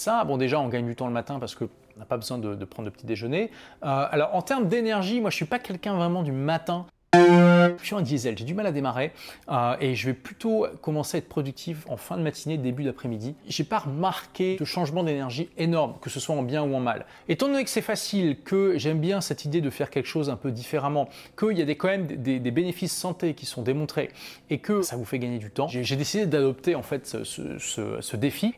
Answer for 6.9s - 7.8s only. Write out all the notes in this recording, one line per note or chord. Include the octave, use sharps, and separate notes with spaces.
F3